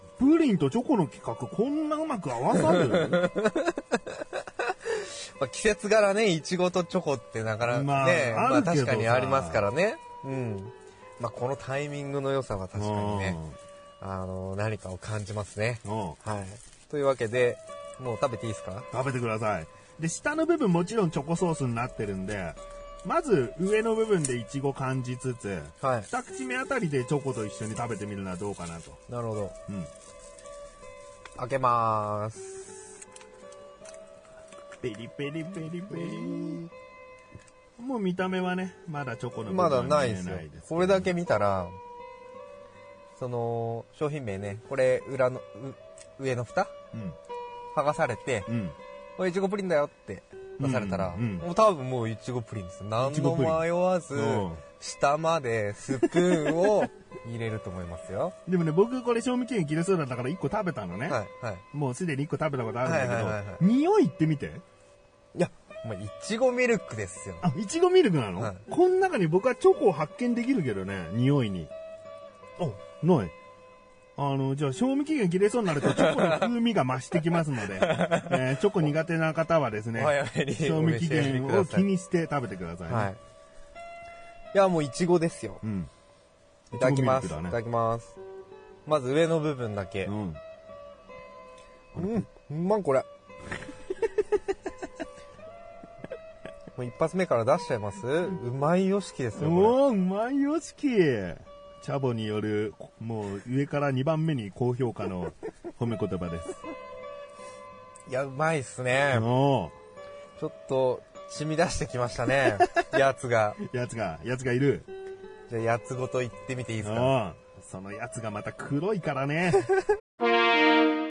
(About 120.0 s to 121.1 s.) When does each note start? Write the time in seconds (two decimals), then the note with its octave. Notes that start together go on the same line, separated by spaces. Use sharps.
120.21 A#3 F4
120.56 D#4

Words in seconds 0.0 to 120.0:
プリンとチョコの企画、こんなうまく合わさる？まあ、季節柄ね、いちごとチョコってなかなかね、まあまあ、確かにありますからね。うん。まあ、このタイミングの良さは確かにね、あの、何かを感じますね。はい。というわけで、もう食べていいですか？食べてください。で、下の部分もちろんチョコソースになってるんで、まず上の部分でイチゴ感じつつ、はい。二口目あたりでチョコと一緒に食べてみるのはどうかなと。なるほど。うん。開けまーす。ペリペリペリペリ。もう見た目はね、まだチョコの部分まだないですよ。これだけ見たら、その、商品名ね、これ裏の、う上の蓋うん。剥がされて、うん。これいちごプリンだよって出されたら、うんうんもう多分もういちごプリンですよ。何のいちごプリン迷わずうん、下までスプーンを入れると思いますよ。でもね、僕これ賞味期限切れそうだったから1個食べたのね。はい、はい。もうすでに1個食べたことあるんだけど、はいはいはいはい匂いってみて。いや、まあ、いちごミルクですよ。あ、いちごミルクなの、はいこの中に僕はチョコを発見できるけどね、匂いに。あ、ない。あの、じゃあ、賞味期限切れそうになると、チョコの風味が増してきますので、 えーチョコ苦手な方はですね賞味期限を気にして食べてくださいね。はい。いや、もういちごですよ。うん。いただきます。いただきます。まず上の部分だけ。うん。うん、うまんこれ。もう一発目から出しちゃいます？うまいよしきですよ。こおー、うまいよしき。チャボによる、もう上から2番目に高評価の 褒め言葉です。れいや、うまいっすね。ちょっと、染み出してきましたね。やつが。やつが、やつがいる。じゃあ、やつごと言ってみていいですか？うん。そのやつがまた黒いからね。